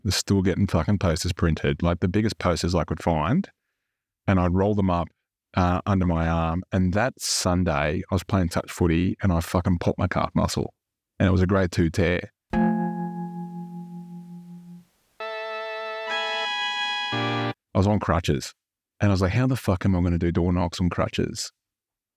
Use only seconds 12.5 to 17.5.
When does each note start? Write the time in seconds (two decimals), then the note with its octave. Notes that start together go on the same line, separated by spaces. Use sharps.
12.53 F3 A3 G#5
15.20 A4 E5
16.08 G#5 B5
17.12 A#2 D4 G4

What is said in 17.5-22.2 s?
I was on crutches. And I was like, how the fuck am I going to do door knocks on crutches?